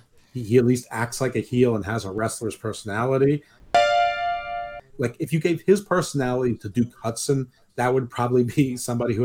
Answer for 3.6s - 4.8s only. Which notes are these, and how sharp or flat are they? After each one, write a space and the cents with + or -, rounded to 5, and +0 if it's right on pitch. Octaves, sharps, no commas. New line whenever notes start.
D5 +0 F5 +0